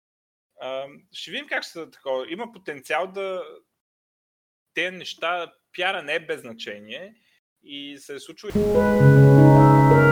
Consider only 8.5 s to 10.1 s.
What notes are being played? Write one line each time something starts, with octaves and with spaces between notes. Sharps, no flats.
G#3
B4
C#3
C#4
D#4
E5
A#4